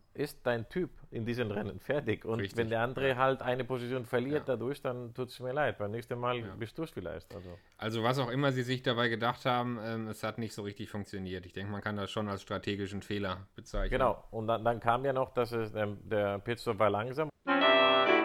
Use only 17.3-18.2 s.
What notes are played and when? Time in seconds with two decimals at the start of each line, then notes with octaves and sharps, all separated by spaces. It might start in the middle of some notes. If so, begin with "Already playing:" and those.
17.46 F3 C4 C#4
17.61 G2 C3 D4 E5
18.06 D2 A2 E4 F#4 D5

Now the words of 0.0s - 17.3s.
ist dein Typ in diesen Rennen. Fertig. Und Richtig, wenn der andere halt eine Position verliert Ja. dadurch, dann tut es mir leid. Beim nächsten Mal Ja. bist du es vielleicht. Also. Also was auch immer sie sich dabei gedacht haben, ähm, es hat nicht so richtig funktioniert. Ich denke, man kann das schon als strategischen Fehler bezeichnen. Genau, und dann, dann kam ja noch, dass es, ähm, der Pitstop war langsam.